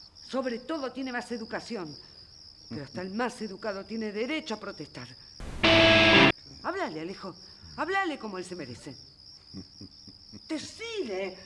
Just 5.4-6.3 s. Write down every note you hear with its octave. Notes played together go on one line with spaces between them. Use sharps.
G#2 E4
C#3 G3